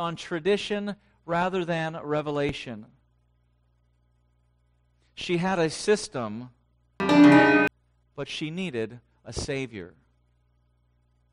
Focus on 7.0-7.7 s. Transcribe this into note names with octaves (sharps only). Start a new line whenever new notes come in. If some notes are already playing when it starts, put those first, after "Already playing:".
Already playing: F2 G3
D4
C#3
D#4